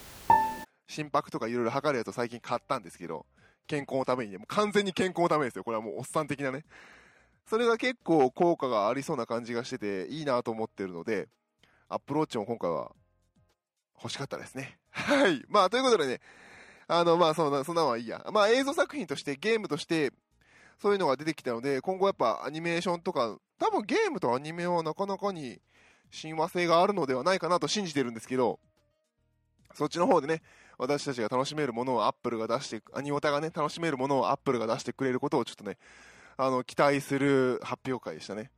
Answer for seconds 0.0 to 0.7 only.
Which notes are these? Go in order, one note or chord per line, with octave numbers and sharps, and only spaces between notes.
A5